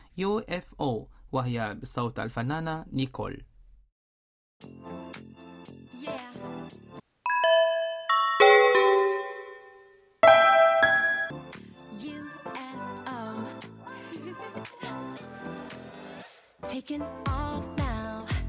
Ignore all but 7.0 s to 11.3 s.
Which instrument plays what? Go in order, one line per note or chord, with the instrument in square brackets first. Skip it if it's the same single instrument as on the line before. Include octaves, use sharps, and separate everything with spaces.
[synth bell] B5 G#6
E5
C#6 E6 A#6
G#4 B4 C#5 G5
G4
[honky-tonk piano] E5 G5
G#6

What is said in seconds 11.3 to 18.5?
UFO. Um, taking off now.